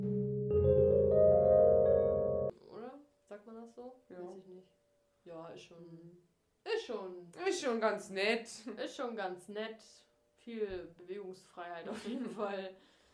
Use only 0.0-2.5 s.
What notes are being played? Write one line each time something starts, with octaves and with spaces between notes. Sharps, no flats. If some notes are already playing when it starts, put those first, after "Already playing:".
Already playing: C3 G3 G#4
F2 C#3 G3 G#4
G#4 C5
G4 A#4
A#4 C#5
C5 D#5
C#5 F5
C5 D#5
A#4 C#5
A#4 C#5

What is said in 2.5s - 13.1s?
Oder? Sagt man das so? Ja. Weiß ich nicht. Ja, ist schon. Ist schon. Ist schon ganz nett. Ist schon ganz nett. Viel Bewegungsfreiheit auf jeden Fall.